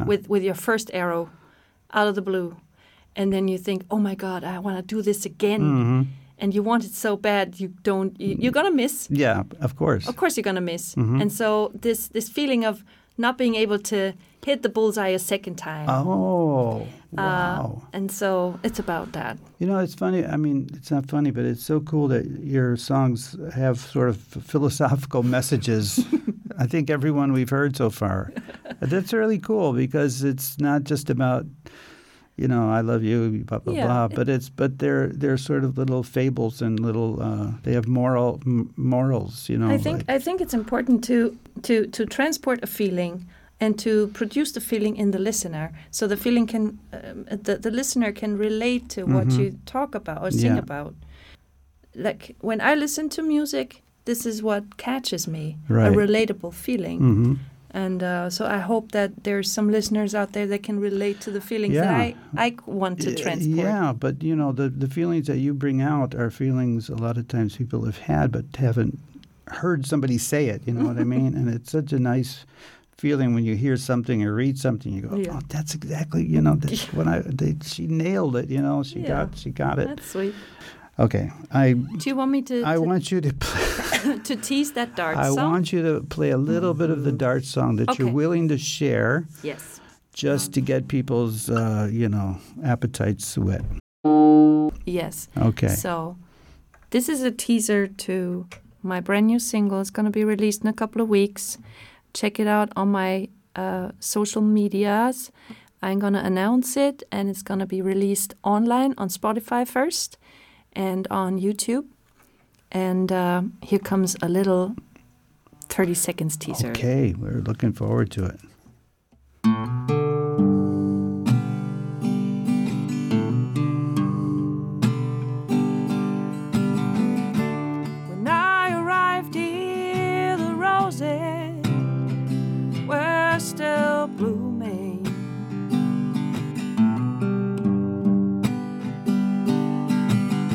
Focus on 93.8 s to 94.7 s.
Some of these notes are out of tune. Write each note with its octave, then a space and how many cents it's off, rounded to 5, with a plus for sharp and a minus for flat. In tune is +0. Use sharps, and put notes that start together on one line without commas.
D#3 -35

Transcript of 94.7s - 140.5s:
yes. Okay. So, this is a teaser to my brand new single. It's going to be released in a couple of weeks. Check it out on my uh, social medias. I'm going to announce it, and it's going to be released online on Spotify first and on YouTube. And uh, here comes a little 30 seconds teaser. Okay, we're looking forward to it.